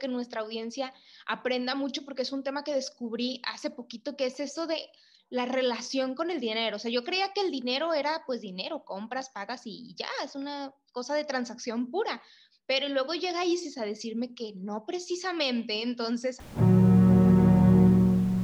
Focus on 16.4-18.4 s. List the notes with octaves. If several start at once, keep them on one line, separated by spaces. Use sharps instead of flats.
D#2 A#2 F#3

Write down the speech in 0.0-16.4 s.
que nuestra audiencia aprenda mucho porque es un tema que descubrí hace poquito, que es eso de la relación con el dinero. O sea, yo creía que el dinero era pues dinero, compras, pagas y ya, es una cosa de transacción pura. Pero luego llega Isis a decirme que no precisamente, entonces